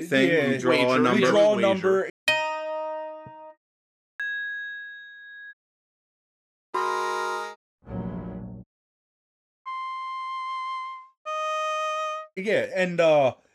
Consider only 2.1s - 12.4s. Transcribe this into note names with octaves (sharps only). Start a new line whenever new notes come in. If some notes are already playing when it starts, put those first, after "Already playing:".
D#4 D#5
G#6
G#3 F#4 A#4 B5 C6
F1 A#1 F#3
C6
D#5